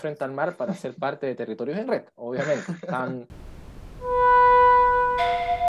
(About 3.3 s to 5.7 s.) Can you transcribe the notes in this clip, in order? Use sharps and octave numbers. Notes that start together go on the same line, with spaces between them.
B4
F5